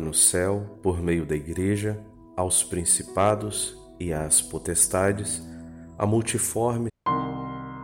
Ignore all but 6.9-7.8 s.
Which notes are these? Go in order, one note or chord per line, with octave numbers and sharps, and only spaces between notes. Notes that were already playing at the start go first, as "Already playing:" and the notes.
C2 C3 D#3 C6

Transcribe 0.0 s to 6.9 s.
no céu, por meio da Igreja, aos principados e às potestades, a multiforme